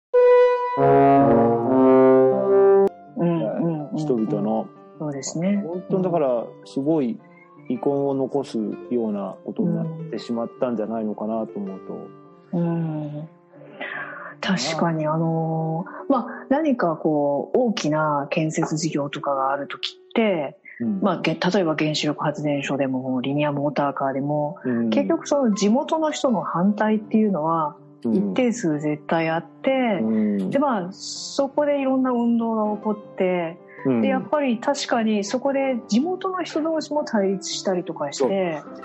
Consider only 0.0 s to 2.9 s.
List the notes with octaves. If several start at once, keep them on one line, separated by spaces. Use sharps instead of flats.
B4
C#3
A#2
C3
G3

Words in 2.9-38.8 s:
うんうんうん人々の。そうですね。本当にだから、すごい遺恨を残すようなことになってしまったんじゃないのかなと思うと。うん確かに、あのーまあ、何かこう、大きな建設事業とかがあるときって、うんまあ、げ例えば原子力発電所でも、リニアモーターカーでも、うん。結局その地元の人の反対っていうのは、一定数絶対あって、うん。で、まあ、そこでいろんな運動が起こって、うん。で、やっぱり確かにそこで地元の人同士も対立したりとかして、